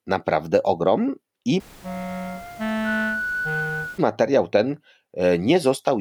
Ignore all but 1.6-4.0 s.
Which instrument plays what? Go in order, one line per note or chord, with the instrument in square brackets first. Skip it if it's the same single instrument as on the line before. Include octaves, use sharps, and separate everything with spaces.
[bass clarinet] F#3 [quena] F5
[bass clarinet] A3
[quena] F#6
[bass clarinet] D#3